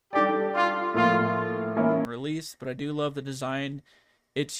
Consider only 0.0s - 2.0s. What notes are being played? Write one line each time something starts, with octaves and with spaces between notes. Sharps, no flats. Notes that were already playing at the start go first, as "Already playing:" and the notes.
G3 D4 G4 A4 D5
F4
A2 F3 A#3 F4
E3 A#3 C#4 E4 A#4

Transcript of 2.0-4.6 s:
release, but I do love the design. It's